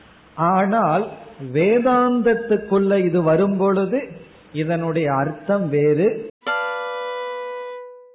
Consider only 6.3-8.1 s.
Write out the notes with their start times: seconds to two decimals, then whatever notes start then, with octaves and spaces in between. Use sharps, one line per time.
6.46 B4 D5 F5 A5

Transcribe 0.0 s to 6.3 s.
ஆனால் வேதாந்தத்துக்குள்ள இது வரும் பொழுது இதனுடைய அர்த்தம் வேறு